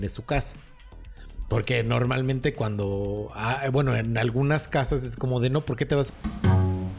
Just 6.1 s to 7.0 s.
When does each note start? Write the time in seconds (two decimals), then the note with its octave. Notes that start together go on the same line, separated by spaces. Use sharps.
6.24 A#3
6.44 F#2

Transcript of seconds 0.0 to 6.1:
en su casa. Porque normalmente cuando, ah, bueno, en algunas casas es como de no, ¿por qué te vas